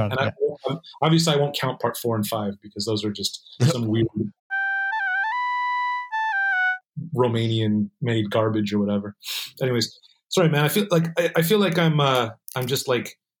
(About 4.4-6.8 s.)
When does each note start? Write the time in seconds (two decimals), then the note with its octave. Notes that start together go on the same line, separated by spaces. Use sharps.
4.51 G5
4.92 A5
5.00 G5
5.07 F#5
5.15 G5
5.24 A5
5.32 B5
6.12 A5
6.33 G5
6.53 F#5